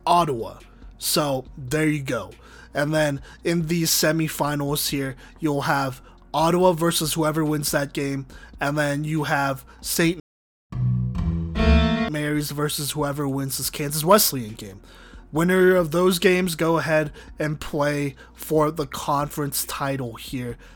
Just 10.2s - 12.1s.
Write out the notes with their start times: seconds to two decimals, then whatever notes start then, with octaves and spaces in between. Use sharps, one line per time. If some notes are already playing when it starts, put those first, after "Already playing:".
10.72 B1
11.15 E2 E3
11.56 D2 E3 A3 A#3